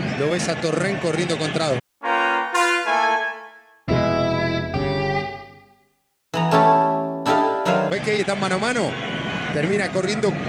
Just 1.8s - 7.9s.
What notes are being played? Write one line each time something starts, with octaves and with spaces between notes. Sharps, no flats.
A#3 C#4 F4 B4 G5 A#5
F4 B4
A3 A#3 E4 A4 G#5
F1 B2 G#3 E4
G1 C#3 G4
E3 B3 A#5
A3 C#4 E4 G4 A4
D4 E4 G4 A4 D#5 F5
D#3 F#3 E4 B4 C5 F5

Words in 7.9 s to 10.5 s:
¿Ves que ahí están mano a mano? Termina corriendo